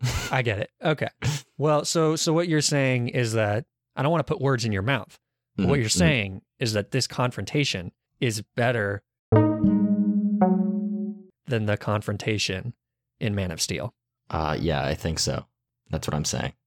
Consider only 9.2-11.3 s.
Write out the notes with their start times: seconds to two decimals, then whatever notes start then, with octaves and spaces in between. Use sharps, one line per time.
9.32 A2 D#4
9.64 G3 G#3
10.41 F#3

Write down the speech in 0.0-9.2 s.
I get it. Okay. Well, so so what you're saying is that I don't want to put words in your mouth. But what you're mhm. saying is that this confrontation is better